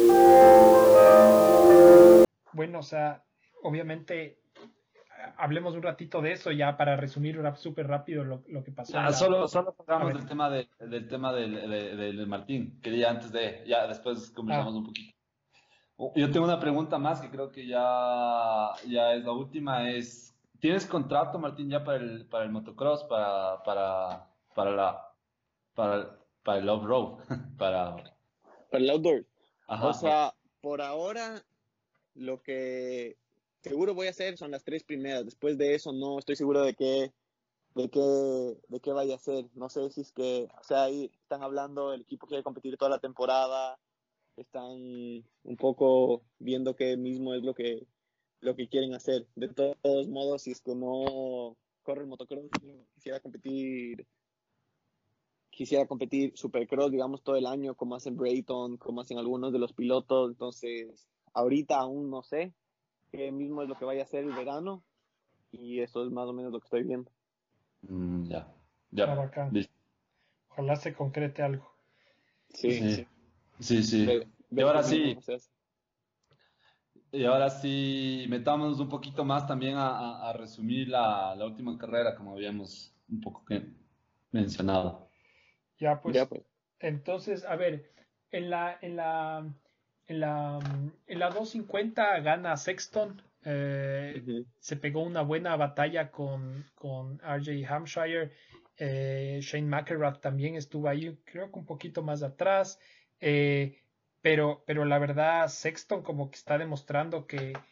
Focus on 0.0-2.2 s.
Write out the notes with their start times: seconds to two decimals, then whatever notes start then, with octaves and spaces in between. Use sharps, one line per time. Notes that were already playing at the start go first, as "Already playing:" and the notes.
Already playing: A#2
0.09 F3 G4
0.25 F3
0.41 A2 A4
0.57 A2
0.73 A2 C5
0.84 D5
0.89 A2
0.95 D#5
1.05 A2 D5
1.22 A2
1.38 F3
1.53 F3
1.70 F3 D5
1.86 A2